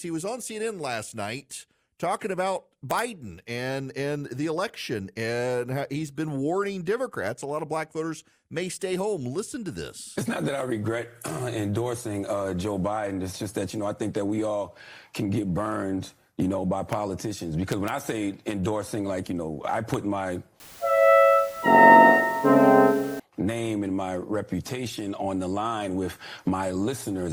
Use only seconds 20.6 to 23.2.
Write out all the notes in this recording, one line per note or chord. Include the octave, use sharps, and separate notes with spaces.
C#5 E5
F#1 B1 F2 F#3 E5 A#5
C#3 G#3 A3 C4